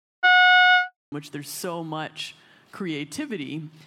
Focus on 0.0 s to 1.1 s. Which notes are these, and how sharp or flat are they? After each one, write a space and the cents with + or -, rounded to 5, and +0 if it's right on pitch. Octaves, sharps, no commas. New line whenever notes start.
F#5 -30